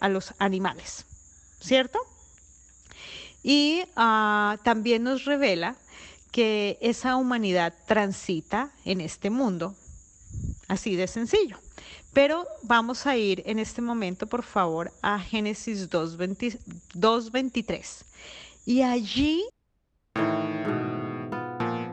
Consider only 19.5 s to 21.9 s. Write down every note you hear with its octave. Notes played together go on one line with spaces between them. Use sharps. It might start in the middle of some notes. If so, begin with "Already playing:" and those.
A2 D#3 E3 C#5
G#2 B2
B3 F4
A#2 F3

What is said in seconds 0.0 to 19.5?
a los animales, ¿cierto? Y ah, también nos revela que esa humanidad transita en este mundo Así de sencillo. Pero vamos a ir en este momento, por favor, a Génesis 2.23. Y allí